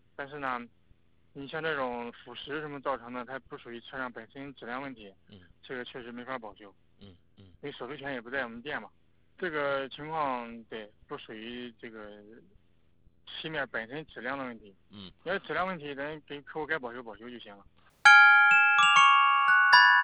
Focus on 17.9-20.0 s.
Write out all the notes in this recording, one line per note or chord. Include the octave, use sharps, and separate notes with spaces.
G#5 F6 G#6 C#7 D7 G7
E7
D6 F7
C#6 C#7 F7
F#6
B5 G#6 A6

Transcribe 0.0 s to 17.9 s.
但是呢，你像这种腐蚀什么造成的，它不属于车辆本身质量问题，嗯，这个确实没法保修，嗯嗯因为手续权也不在我们店嘛。这个情况对不属于这个漆面本身质量的问题，嗯，要是质量问题，咱给客户该保修保修就行了。